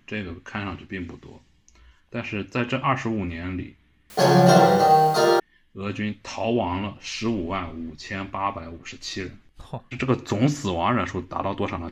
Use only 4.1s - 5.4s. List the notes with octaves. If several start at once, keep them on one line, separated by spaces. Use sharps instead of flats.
C#2 F3 F#3 C#5 G#5
E3 F#3 G3 A#4 C5
G2
D#3
G3 F4 A#4 D#5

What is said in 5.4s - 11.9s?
俄军逃亡了十五万五千八百五十七人，这个总死亡人数达到多少呢？